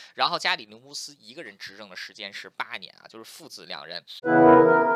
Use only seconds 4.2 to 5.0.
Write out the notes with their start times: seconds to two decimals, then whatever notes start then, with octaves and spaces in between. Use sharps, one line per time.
4.25 C#3 E3 B3 E4 B4
4.45 A#4
4.66 A#4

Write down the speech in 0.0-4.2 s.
然后加里努斯一个人执政的时间是八年啊，就是父子两人